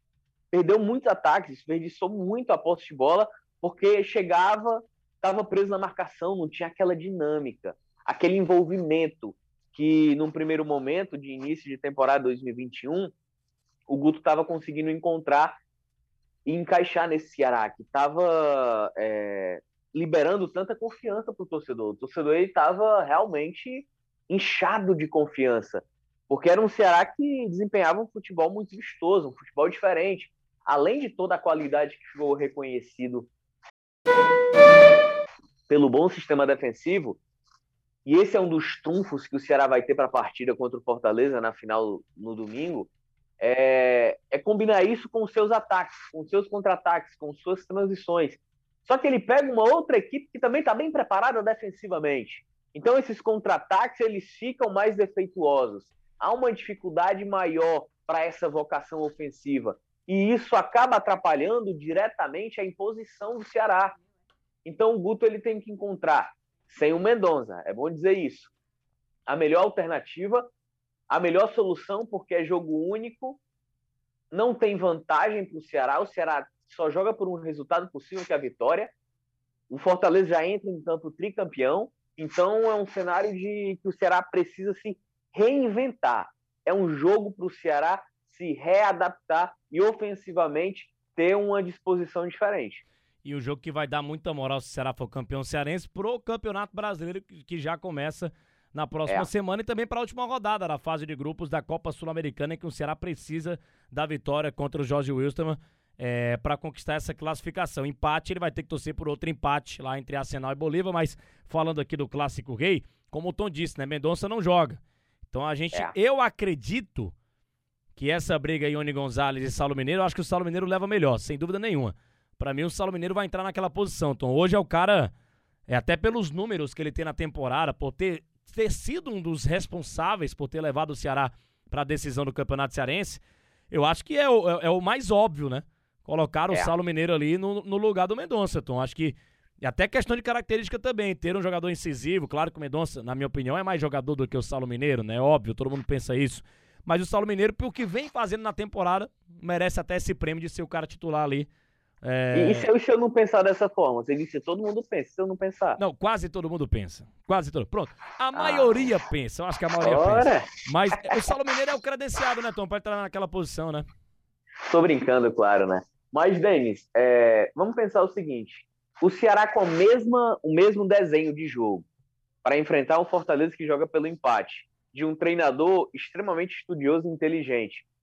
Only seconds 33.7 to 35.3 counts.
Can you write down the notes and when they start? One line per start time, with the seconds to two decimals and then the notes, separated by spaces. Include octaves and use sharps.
34.07 B4
34.55 D5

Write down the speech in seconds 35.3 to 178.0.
pelo bom sistema defensivo, e esse é um dos trunfos que o Ceará vai ter para a partida contra o Fortaleza na final no domingo, é, é combinar isso com seus ataques, com seus contra-ataques, com suas transições. Só que ele pega uma outra equipe que também está bem preparada defensivamente. Então esses contra-ataques eles ficam mais defeituosos. Há uma dificuldade maior para essa vocação ofensiva. E isso acaba atrapalhando diretamente a imposição do Ceará. Então o Guto ele tem que encontrar, sem o Mendonça, é bom dizer isso, a melhor alternativa, a melhor solução, porque é jogo único, não tem vantagem para o Ceará, o Ceará só joga por um resultado possível, que é a vitória. O Fortaleza já entra em campo tricampeão, então é um cenário de que o Ceará precisa se reinventar. É um jogo para o Ceará se readaptar e ofensivamente ter uma disposição diferente. E o jogo que vai dar muita moral se o Ceará for campeão cearense pro Campeonato Brasileiro, que que já começa na próxima É. semana e também para a última rodada da fase de grupos da Copa Sul-Americana, em que o Ceará precisa da vitória contra o Jorge Wilstermann é, para conquistar essa classificação. Empate, ele vai ter que torcer por outro empate lá entre Arsenal e Bolívar, mas falando aqui do Clássico Rei, como o Tom disse, né, Mendonça não joga. Então a gente, É. eu acredito que essa briga Ione Gonzalez e Saulo Mineiro, eu acho que o Saulo Mineiro leva melhor, sem dúvida nenhuma. Pra mim, o Saulo Mineiro vai entrar naquela posição. Então, hoje é o cara, é até pelos números que ele tem na temporada, por ter, ter sido um dos responsáveis por ter levado o Ceará para a decisão do Campeonato Cearense, eu acho que é o, é, é o mais óbvio, né? Colocar o é. Saulo Mineiro ali no, no lugar do Mendonça, Tom. Acho que. E até questão de característica também, ter um jogador incisivo. Claro que o Mendonça, na minha opinião, é mais jogador do que o Saulo Mineiro, né? Óbvio, todo mundo pensa isso. Mas o Saulo Mineiro, pelo que vem fazendo na temporada, merece até esse prêmio de ser o cara titular ali é... E, se eu, se eu, não pensar dessa forma? Você disse todo mundo pensa, se eu não pensar. Não, quase todo mundo pensa. Quase todo. Pronto. A ah. maioria pensa, eu acho que a maioria Ora. pensa. Mas o Saulo Mineiro é o credenciado, né, Tom? Pra entrar naquela posição, né? Tô brincando, claro, né? Mas, Denis, é, vamos pensar o seguinte: o Ceará com a mesma, o mesmo desenho de jogo para enfrentar um Fortaleza que joga pelo empate, de um treinador extremamente estudioso e inteligente.